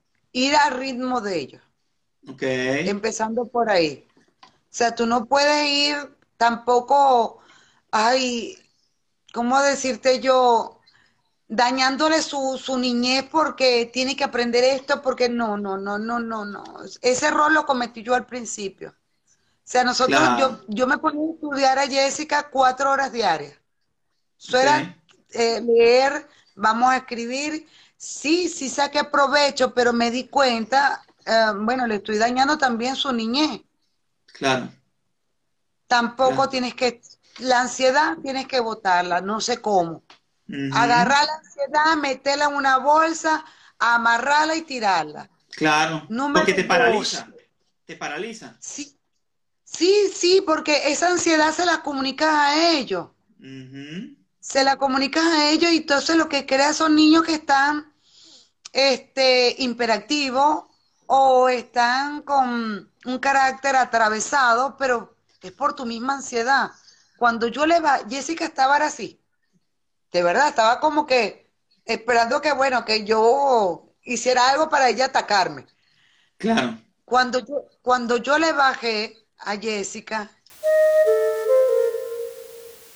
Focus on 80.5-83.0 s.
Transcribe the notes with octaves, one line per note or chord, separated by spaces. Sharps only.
D#5
A4
C5
A#4